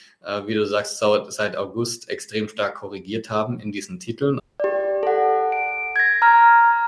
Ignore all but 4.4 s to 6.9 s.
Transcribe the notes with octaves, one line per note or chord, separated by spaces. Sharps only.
G4 D5
A4 F#5
D7
G#6 A#6
A#5 F6 A#6